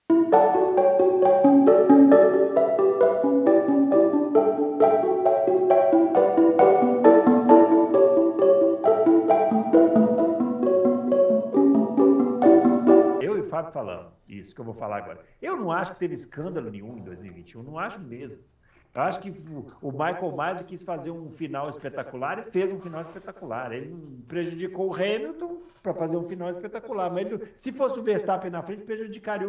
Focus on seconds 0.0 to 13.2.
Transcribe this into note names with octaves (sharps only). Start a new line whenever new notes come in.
E4
A4 D5 F#5 A5
F#4
C#5 G5
F#4
C#5 G5
C#4
F#4 A4 D5
C#4
F#4 A4 D5
G4
B4 E5
G4
B4 E5
C#4
E4 G4 D5 G5
C#4
E4 G4 D5 G5
D4
A4 E5 G5
D4
A4 E5 G5
F#4
C#5 E5 G5
F#4
C#5 E5 G5
E4
G4 B4 D5 F#5
E4
G4 B4 D5 F#5
B3
E4 A4 D5 A5
B3
E4 A4 D5 A5
E4
G4 C#5
E4
G4 C#5
E4
A4 E5 G5
E4
A4 E5 G5
A3
E4 B4 E5
A3
E4 B4 E5
B3
F#4 C#5
B3
F#4 C#5
A3
C#4 G4 B4
A3
C#4 G4 B4
B3
E4 G4 D5 F#5
B3
E4 G4 D5 F#5